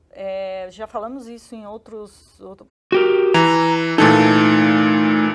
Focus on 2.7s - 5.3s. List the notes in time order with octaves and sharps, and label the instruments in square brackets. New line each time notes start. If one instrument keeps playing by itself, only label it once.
[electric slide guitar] F#4 G4 A#4
[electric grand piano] E3 [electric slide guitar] A#5
[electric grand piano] A#2 E3 A4 [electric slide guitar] A3 D#4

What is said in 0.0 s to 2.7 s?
É, já falamos isso em outros,